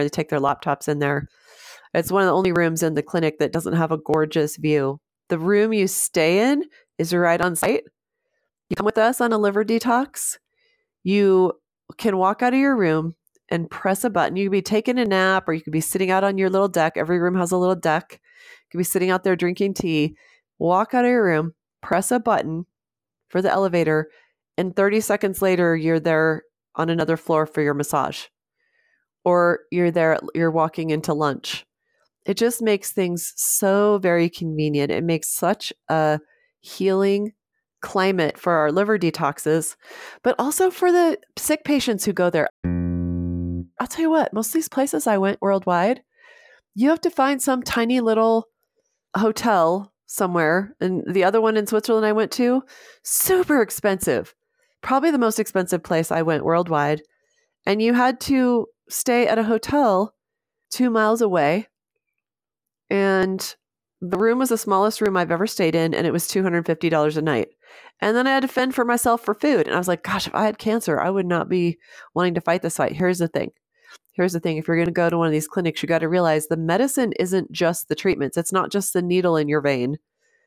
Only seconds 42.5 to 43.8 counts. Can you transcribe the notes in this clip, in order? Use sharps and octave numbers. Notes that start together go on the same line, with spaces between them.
F2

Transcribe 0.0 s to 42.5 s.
They take their laptops in there. It's one of the only rooms in the clinic that doesn't have a gorgeous view. The room you stay in is right on site. You come with us on a liver detox. You can walk out of your room and press a button. You could be taking a nap or you could be sitting out on your little deck. Every room has a little deck. You could be sitting out there drinking tea. Walk out of your room, press a button for the elevator, and 30 seconds later, you're there on another floor for your massage. Or you're there, you're walking into lunch. It just makes things so very convenient. It makes such a healing climate for our liver detoxes, but also for the sick patients who go there.